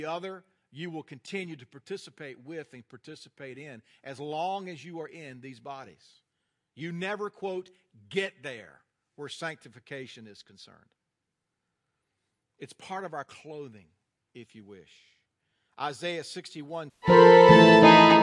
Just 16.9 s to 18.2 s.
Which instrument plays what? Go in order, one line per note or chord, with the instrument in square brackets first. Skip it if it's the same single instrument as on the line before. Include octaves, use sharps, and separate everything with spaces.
[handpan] F3 C5 [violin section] A4 B5 [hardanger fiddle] A#4
[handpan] E3 A3 [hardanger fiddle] A5
[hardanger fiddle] D#4 G#4 [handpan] E4 D#5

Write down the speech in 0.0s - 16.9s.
other, you will continue to participate with and participate in as long as you are in these bodies. You never, quote, get there where sanctification is concerned. It's part of our clothing, if you wish. Isaiah 61,